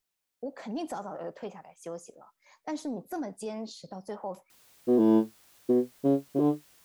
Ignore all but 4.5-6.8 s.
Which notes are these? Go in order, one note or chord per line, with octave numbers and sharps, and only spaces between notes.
B2
A2
B2
C#3
C#3
D3